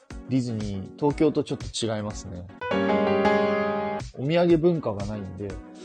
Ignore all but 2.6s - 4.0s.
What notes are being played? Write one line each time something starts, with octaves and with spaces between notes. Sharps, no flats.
B4
G2 G3 A#3 C#4 C#5
G#3 G#4
G4
G#3 G#4